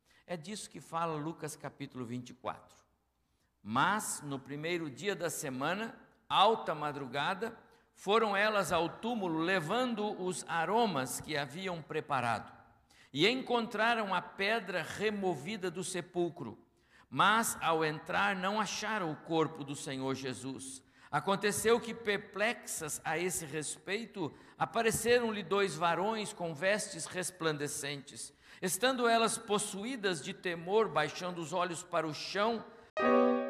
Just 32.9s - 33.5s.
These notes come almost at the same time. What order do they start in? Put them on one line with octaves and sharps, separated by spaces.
D#5 G4 B3 C#5